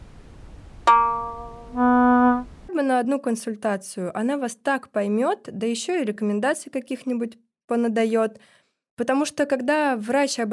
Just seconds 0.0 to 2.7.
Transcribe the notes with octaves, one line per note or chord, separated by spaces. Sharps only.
A#3
B3